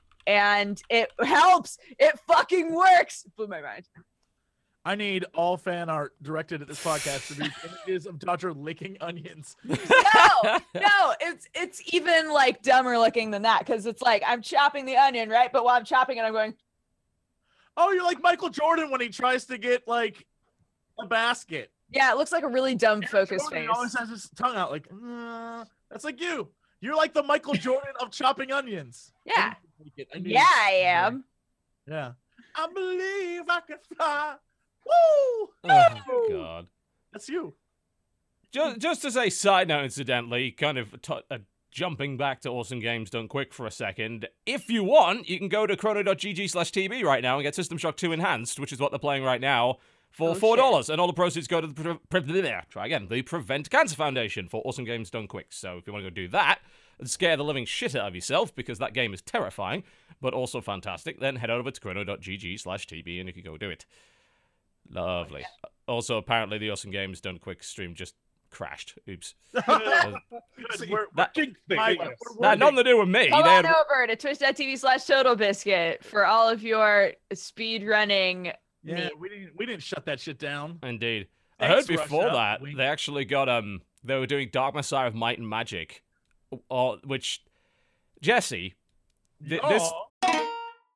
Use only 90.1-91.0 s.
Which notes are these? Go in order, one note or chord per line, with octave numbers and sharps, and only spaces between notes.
F#4
E4
D#4
A#4